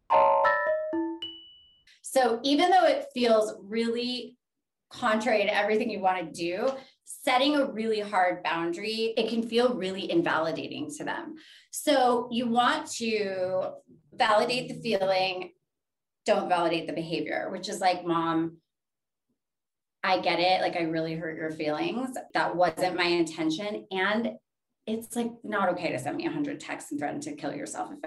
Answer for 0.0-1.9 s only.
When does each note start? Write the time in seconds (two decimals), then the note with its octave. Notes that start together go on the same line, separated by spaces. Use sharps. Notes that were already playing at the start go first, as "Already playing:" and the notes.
0.10 C#5 D#5 F#5 A5 A#5 C6
0.44 D5 B5 E6 A6 A#6
0.67 D#5
0.93 E4
1.22 F#7